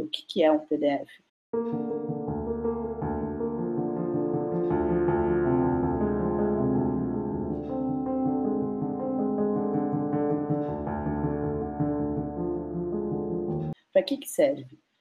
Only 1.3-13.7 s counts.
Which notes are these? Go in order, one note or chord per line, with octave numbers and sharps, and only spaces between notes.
A#3
D3
A#3
D3
D2
A#3
A#3
A#3
D2
D2
A#3
F3
D3
F3
D3
D3
F3
D2
F3
D2
F3
C3
D2
D2
G#3
F3
G#3
C3
D2
F3
G#3
D2
D3
C4
D3
C4
D3
G#3
D3
D3
C4
G#3
G#3
D3
D3
D3
D3
D3
D3
D2
D2
D2
D3
D2
D3
D3
D2
D3
F3
F3
F3
G#3
D3
F3
D#2